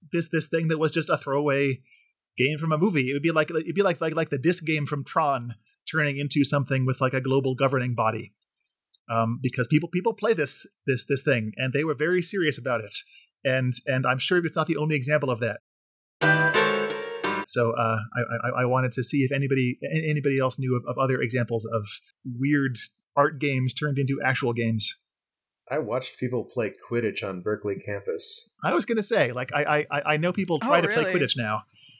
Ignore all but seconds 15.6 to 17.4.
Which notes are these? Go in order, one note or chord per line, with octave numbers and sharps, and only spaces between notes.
A2 D#3 G4 B4 D5 E5
G#3 F#4 A4 A#4 C5 C#5
A#4
G#2 F#3 G3